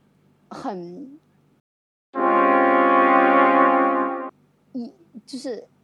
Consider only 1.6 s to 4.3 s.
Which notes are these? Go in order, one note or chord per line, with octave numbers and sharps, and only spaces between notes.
G#3 C4 C#4 F4 G4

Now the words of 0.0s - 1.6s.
很